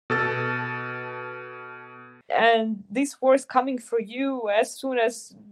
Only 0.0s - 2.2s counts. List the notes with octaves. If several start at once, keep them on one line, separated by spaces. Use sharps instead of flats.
B2 A4 A6